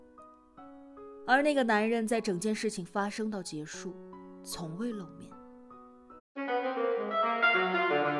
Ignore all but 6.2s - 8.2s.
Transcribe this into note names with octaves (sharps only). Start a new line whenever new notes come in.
C#4
B3
C4
A#3
G#3
E5
A#3
F5
F#3
F4
D3
D3